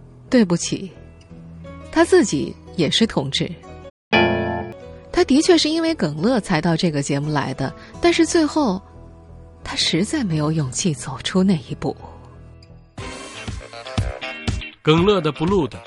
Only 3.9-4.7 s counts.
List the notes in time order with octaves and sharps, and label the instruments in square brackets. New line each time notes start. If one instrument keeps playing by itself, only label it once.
[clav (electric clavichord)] F2 D5 G#5 [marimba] A#2 G#3 F4 [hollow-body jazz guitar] A3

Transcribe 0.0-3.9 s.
：“对不起。”他自己也是同志，